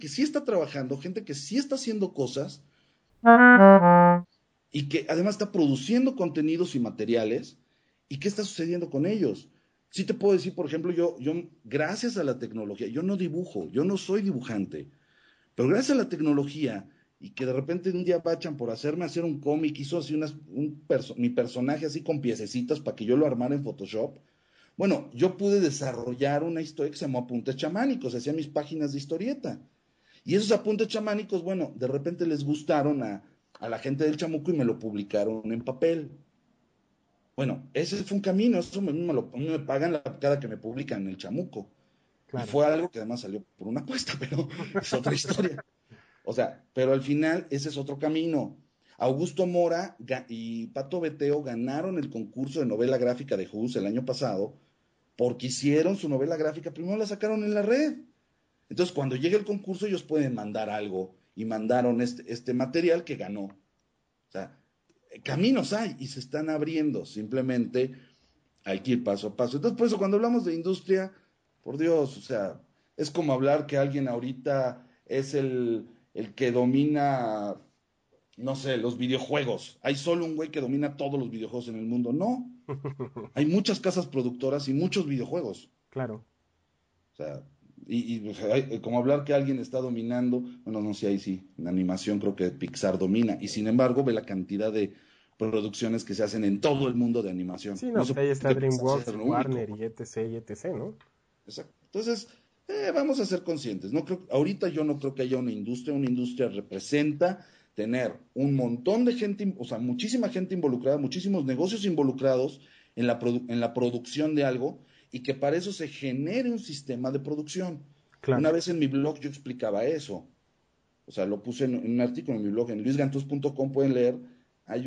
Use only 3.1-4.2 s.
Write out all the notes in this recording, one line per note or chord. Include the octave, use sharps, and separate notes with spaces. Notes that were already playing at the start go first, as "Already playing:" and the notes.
A#3
B3
G3
F3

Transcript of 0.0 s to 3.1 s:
que sí está trabajando, gente que sí está haciendo cosas